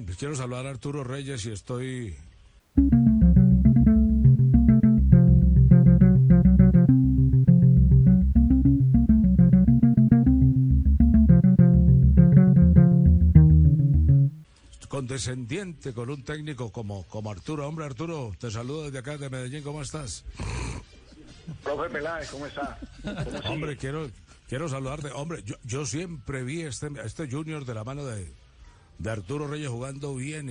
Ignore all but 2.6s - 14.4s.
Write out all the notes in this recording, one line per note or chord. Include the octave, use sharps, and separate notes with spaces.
C2 C#4
C3 A#3
C2 A3
C2 F3
C3 F#3
C2
C3 A3
C2 A#3
A3
C2
C2
C3
C3
C2 A#3
C3 A3
C3 A3
C2
C3 F3
C2
C2
C3
C3 F3
C2 F3
C3 F#3
C3
C2 F3
C2 F#3
C3 F#3
C3 F3
C3 C4
C2
C3
C3
C3 F3
C3
C2
C3
C2 F#3
C2
C2 A#3
C2 C4
C3 C#4
C3
C2 A#3
C2 A3
C2 F#3
C3 F3
C2 F#3
C3 A#3
C3 A#3
C3 A3
C3 A#3
C#2 C4
C3
C3
C#2
C#2
C#2 A#3
C#2 A3
C3 F3
C3 F#3
C3 F3
C#2
C3
C#2
C#3 F3
C#3 F#3
C#3
F3
D#2
C#3 F3
C#3
D#2
D#2
D#2 D#3
D#2
C#3
C#3
D#2
C#3